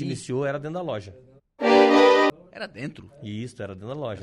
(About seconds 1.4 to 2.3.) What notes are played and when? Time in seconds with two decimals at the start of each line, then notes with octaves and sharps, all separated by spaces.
1.61 A#3 D4 G4 B4 D5
1.92 D4 G4 B4 D#5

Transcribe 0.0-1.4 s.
iniciou, era dentro da loja.